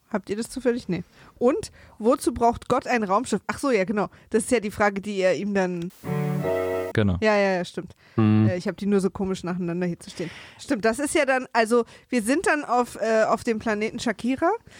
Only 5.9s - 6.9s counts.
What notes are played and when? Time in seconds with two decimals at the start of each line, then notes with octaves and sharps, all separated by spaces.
6.04 D3 F#3
6.44 F#2 D#4 E5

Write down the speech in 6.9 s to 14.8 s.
Genau. Ja, ja, ja, stimmt. Hm. Äh, ich habe die nur so komisch nacheinander hier zu stehen. Stimmt, das ist ja dann, also wir sind dann auf, äh, auf dem Planeten Shakira